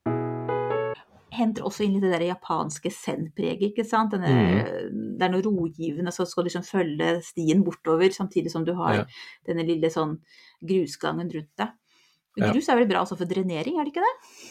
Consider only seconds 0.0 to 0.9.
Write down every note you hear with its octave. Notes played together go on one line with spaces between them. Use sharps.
B2 E4 G#4
G#4 B4
A4 C#5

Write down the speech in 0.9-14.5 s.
henter også inn litt det der japanske zen-preget, ikke sant. Denne, Mm. Det er noe rogivende, så skal du liksom følge stien bortover, samtidig som du har Ja. denne lille sånn grusgangen rundt deg. Men grus er vel bra for drenering, er det ikke det?